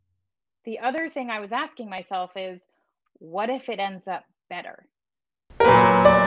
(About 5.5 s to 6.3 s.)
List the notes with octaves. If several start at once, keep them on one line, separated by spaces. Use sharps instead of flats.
A#4
A#2 F#3 A#3 B4
D5